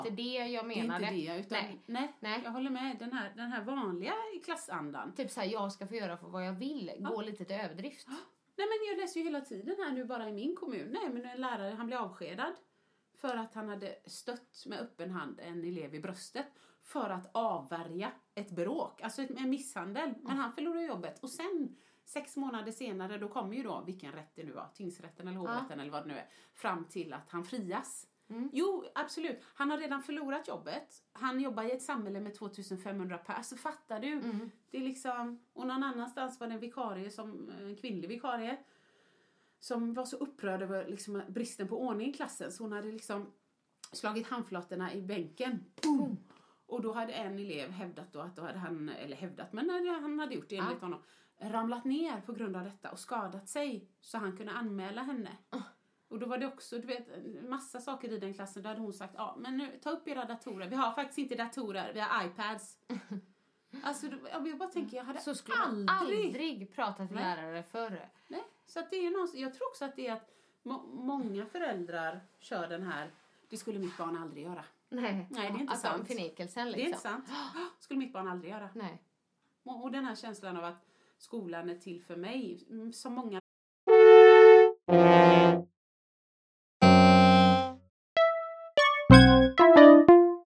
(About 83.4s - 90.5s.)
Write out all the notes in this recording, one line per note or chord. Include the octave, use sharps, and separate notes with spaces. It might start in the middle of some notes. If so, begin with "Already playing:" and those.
F#4 A4
F#2 E3 F3
F#2 C4
E5
D5 C#6
B1 C4 C5 F#5 G#6
E4 F4 E5
D4 E4 D5 D#5
F4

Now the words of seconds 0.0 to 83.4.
inte det jag Det är menade. inte det, utan Nej. nej. Nej. jag håller med. Den här, den här vanliga klassandan. Typ såhär, jag ska få göra för vad jag vill. Gå lite till överdrift. Nej men jag läser ju hela tiden här nu bara i min kommun. Nej men en lärare han blev avskedad för att han hade stött med öppen hand en elev i bröstet för att avvärja ett bråk, alltså en misshandel. Men han förlorade jobbet och sen sex månader senare då kommer ju då, vilken rätt det nu var, tingsrätten eller hovrätten eller vad det nu är, fram till att han frias. Jo, absolut. Han har redan förlorat jobbet. Han jobbar i ett samhälle med 2500 pers. Alltså, fattar du? Det är liksom... Och någon annanstans var det en vikarie, som, en kvinnlig vikarie, som var så upprörd över liksom, bristen på ordning i klassen så hon hade liksom slagit handflatorna i bänken. Boom! Och då hade en elev hävdat då att då hade han, eller hävdat, men han hade gjort det enligt honom, ramlat ner på grund av detta och skadat sig så han kunde anmäla henne. Och då var det också, du vet, massa saker i den klassen. Där hade hon sagt, ja men nu, ta upp era datorer. Vi har faktiskt inte datorer, vi har iPads. alltså, då- jag bara tänker, jag hade Så skulle aldrig... aldrig prata till lärare förr. Nej, så att det är någon, jag tror också att det är att må, många föräldrar kör den här, det skulle mitt barn aldrig göra. Nej, Nej, det är inte att sant. Förnekelsen Det liksom. är inte sant. skulle mitt barn aldrig göra. Nej. Och, och den här känslan av att skolan är till för mig, mm, som många